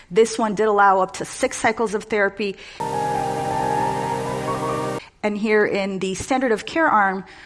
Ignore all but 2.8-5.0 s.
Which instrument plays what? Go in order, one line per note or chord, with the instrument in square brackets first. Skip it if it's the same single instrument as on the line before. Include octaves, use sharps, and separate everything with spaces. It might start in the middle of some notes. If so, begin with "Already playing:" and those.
Already playing: [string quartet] C3 D#3 G3 A#3 D#4 [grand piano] A5 A#5
[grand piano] G#5
G5
G5
A5
G#5
A5
A#5
A#5
B5
C#6
D6
C#6
D6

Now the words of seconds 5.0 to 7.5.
And here in the standard of care arm,